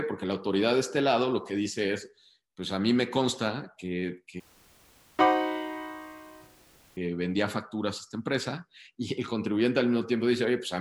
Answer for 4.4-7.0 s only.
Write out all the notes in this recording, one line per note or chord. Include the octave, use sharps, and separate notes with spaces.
D#4 F#4 C5 F#5 B5 D6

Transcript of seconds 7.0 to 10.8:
vendía facturas a esta empresa y el contribuyente al mismo tiempo dice, oye, pues a